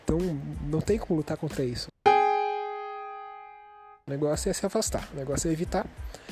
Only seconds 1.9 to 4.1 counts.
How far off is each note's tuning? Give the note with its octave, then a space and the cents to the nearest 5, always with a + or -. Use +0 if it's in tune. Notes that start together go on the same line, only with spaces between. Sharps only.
G#4 +0 G5 +0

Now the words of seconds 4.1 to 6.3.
O negócio é se afastar, o negócio é evitar